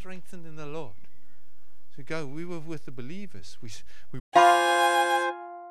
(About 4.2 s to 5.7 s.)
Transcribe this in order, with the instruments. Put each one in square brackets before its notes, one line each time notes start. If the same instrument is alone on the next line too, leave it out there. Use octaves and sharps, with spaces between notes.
[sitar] F4 [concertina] C5 [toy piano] F5 B5 D6 [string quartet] G#5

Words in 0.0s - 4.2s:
strengthened in the Lord. So go, we were with the believers. We, we